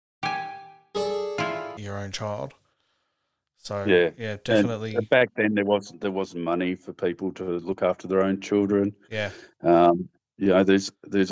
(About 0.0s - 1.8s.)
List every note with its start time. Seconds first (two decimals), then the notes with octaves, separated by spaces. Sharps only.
0.23 G4 G#5
0.95 G#4 A4 D5
1.38 E4 F4